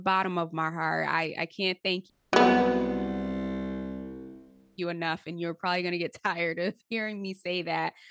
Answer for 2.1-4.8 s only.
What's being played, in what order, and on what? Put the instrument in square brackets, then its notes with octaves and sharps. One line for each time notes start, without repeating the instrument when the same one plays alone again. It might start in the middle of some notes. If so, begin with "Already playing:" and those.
[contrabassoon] C2 [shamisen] F#3 B3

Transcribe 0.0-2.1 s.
bottom of my heart. I, I can't thank